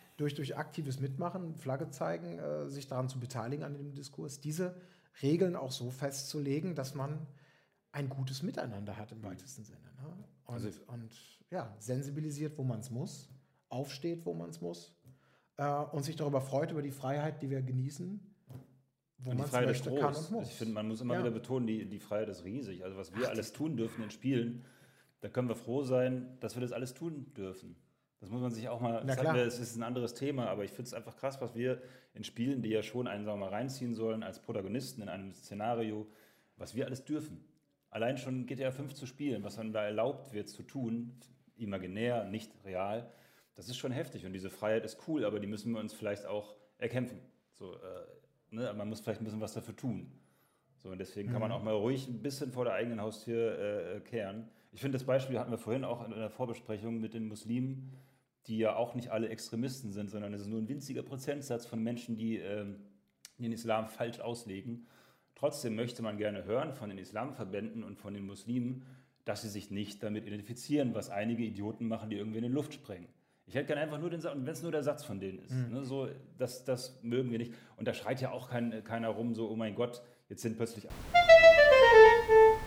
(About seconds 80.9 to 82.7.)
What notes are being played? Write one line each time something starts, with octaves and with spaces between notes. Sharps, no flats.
F5
E5
E5
D5
C5
A#4
A4
A#4
A4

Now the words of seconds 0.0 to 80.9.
durch, durch aktives Mitmachen, Flagge zeigen, äh, sich daran zu beteiligen an dem Diskurs, diese Regeln auch so festzulegen, dass man ein gutes Miteinander hat im weitesten Sinne. Ne? Und, Also- und ja, sensibilisiert, wo man es muss, aufsteht, wo man es muss äh, und sich darüber freut, über die Freiheit, die wir genießen, wo Und die man Freiheit ist möchte, groß. kann und muss. Ich finde, man muss immer Ja. wieder betonen, die, die Freiheit ist riesig. Also was wir alles tun dürfen in Spielen, da können wir froh sein, dass wir das alles tun dürfen. Das muss man sich auch mal, das, wir, das ist ein anderes Thema, aber ich finde es einfach krass, was wir in Spielen, die ja schon einen sagen wir mal, reinziehen sollen als Protagonisten in einem Szenario, was wir alles dürfen. Allein schon GTA 5 zu spielen, was dann da erlaubt wird zu tun, imaginär, nicht real, das ist schon heftig und diese Freiheit ist cool, aber die müssen wir uns vielleicht auch erkämpfen. So, äh, ne? Man muss vielleicht ein bisschen was dafür tun. So, und deswegen kann man Mhm. auch mal ruhig ein bisschen vor der eigenen Haustür äh, kehren. Ich finde, das Beispiel hatten wir vorhin auch in der Vorbesprechung mit den Muslimen, die ja auch nicht alle Extremisten sind, sondern es ist nur ein winziger Prozentsatz von Menschen, die ähm, den Islam falsch auslegen. Trotzdem möchte man gerne hören von den Islamverbänden und von den Muslimen, dass sie sich nicht damit identifizieren, was einige Idioten machen, die irgendwie in die Luft sprengen. Ich hätte gerne einfach nur den Satz, und wenn es nur der Satz von denen ist, ne, so, das, das mögen wir nicht. Und da schreit ja auch kein, keiner rum, so, oh mein Gott, jetzt sind plötzlich